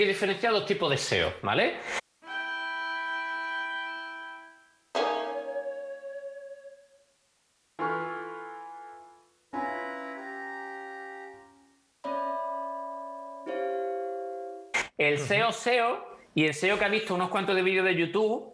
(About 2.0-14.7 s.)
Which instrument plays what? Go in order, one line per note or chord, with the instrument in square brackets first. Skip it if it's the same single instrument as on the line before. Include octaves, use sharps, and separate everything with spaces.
[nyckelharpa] E4 G5
[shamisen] A#3 C#4 D#4 [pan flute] C#5
[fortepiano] E3 F4 A4 B4 C#6 F6
[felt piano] C#4 F4 G#5 [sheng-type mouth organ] E4 B4 A#5
[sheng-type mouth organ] G4 A#5
[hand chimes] C#4 C#5 D5 E5 B5
E4 G4 C5 C#5 F5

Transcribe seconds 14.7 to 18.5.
El SEO SEO y el SEO que ha visto unos cuantos de vídeos de YouTube